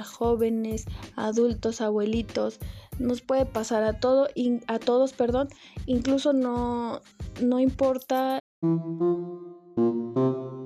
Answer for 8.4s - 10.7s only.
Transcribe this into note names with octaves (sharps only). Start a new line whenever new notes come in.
E3
F3
A#2
C3